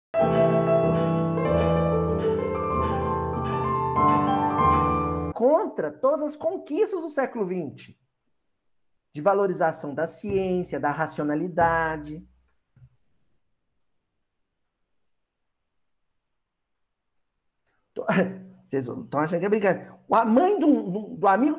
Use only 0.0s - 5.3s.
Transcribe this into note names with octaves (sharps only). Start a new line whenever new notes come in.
E5
C3 E3 A3 G5
E5
E5
E5
G2 E3 A3
C5
E2 E3 A3 D5
D5
D5
A4
G2 G3 A4
A4
C5
D6
E2 C3 A3 C6
A5
G5
C6
C3 A3 D6
A5
C6
G2 D3 A3 C6
A5
G5
A5
D6
E2 D3 A3 C6
D6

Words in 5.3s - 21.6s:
contra todas as conquistas do século XX. de valorização da ciência, da racionalidade. Vocês estão achando que é brincadeira. A mãe do, do amigo